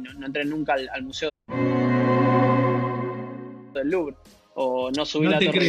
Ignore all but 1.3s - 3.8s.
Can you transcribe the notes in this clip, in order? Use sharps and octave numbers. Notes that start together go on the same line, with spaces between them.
B2 A3 B3 C#4 F#4 C5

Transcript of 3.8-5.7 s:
del Louvre o no subir la Torre